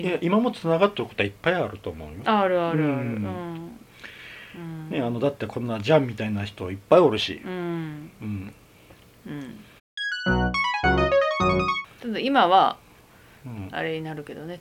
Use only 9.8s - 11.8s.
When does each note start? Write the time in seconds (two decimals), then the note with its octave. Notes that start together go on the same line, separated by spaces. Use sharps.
9.97 G#6
10.12 F#6
10.26 B1 B2 F#3
10.54 C#6
10.64 B5
10.74 G#5
10.83 C#2 C#3 F#3 F#5
10.97 D#5
11.12 C#5
11.21 D#5
11.31 C#6
11.40 G#1 F#2 F#3 D#6
11.49 C#6
11.59 D#6
11.68 C#6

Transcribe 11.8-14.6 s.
ただ今はうん。あれになるけどね。